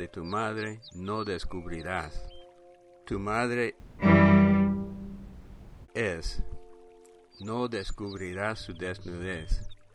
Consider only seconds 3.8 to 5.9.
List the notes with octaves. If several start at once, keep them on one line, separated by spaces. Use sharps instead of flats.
F#2 E3 G3